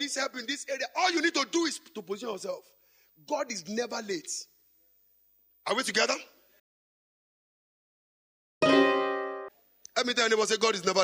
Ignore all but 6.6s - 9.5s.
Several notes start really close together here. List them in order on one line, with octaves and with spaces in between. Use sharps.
D#5 C#4 C5 G4